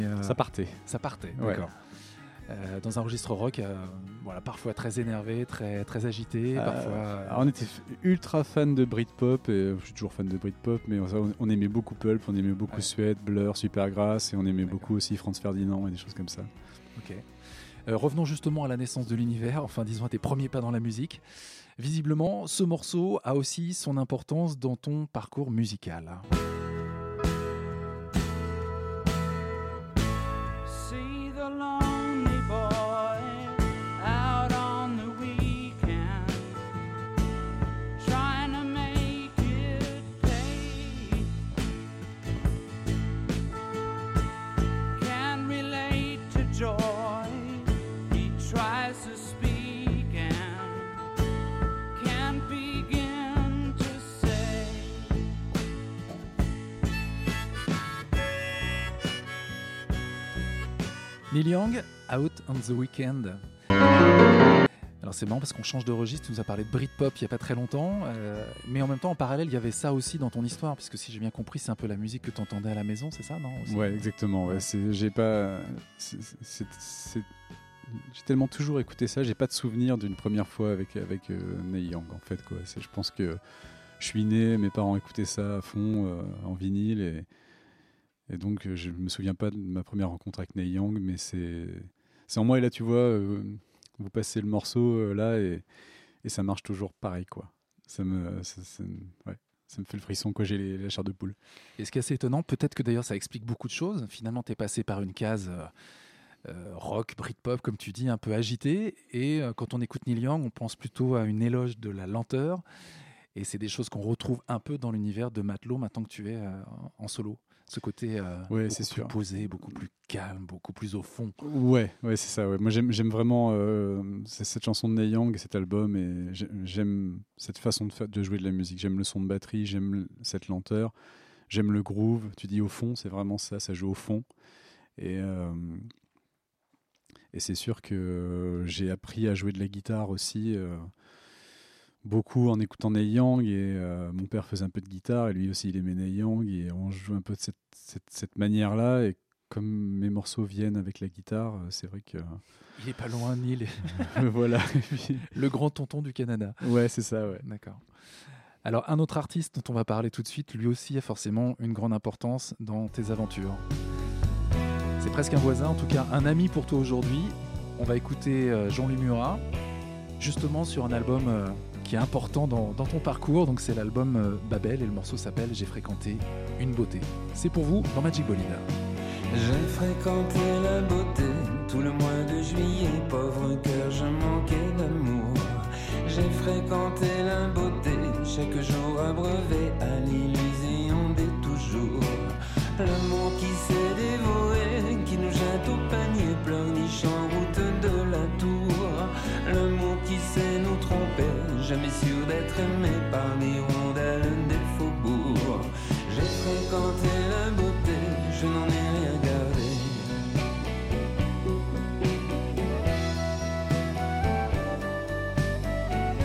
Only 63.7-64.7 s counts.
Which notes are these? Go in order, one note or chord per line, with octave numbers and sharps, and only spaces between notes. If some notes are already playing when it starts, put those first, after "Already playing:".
Already playing: G2
C#4
F3
A#3
C3